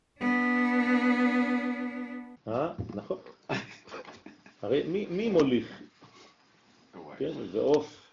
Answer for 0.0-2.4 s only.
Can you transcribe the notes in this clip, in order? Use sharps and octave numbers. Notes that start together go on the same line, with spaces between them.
B3 D4